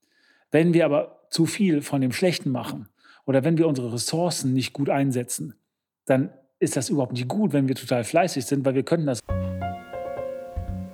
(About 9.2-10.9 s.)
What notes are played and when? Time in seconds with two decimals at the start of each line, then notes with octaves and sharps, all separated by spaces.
9.29 F#2 C#5
9.61 F5
9.93 C5
10.05 C#5
10.17 C5
10.56 F2
10.68 F#2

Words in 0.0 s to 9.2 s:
Wenn wir aber zu viel von dem Schlechten machen, oder wenn wir unsere Ressourcen nicht gut einsetzen, dann ist das überhaupt nicht gut, wenn wir total fleißig sind, weil wir könnten das